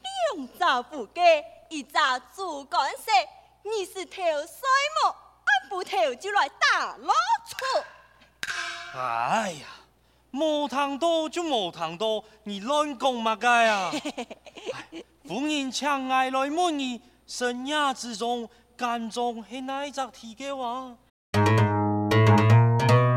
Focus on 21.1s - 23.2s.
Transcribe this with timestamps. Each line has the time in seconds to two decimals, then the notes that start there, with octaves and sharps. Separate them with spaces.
21.34 G#2
21.46 A2
21.58 G#2
22.11 A2
22.27 G#2
22.38 A2
22.50 A#2
22.80 C3
22.89 B2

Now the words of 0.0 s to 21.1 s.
两只布鸡，一只竹竿色，你是头衰么？不头就来打老粗！哎呀，无糖多就无糖多，你乱讲嘛该啊？夫人请爱来问你，生涯之中甘状系哪一只提高啊？